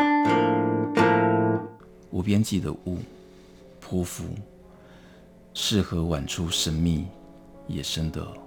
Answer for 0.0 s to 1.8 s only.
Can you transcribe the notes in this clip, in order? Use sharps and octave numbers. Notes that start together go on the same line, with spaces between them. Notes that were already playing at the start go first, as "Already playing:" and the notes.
Already playing: D4
A2 F3 A#3
A2 F3 A#3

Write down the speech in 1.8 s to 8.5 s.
无边际的雾，匍匐，适合晚出神秘野生的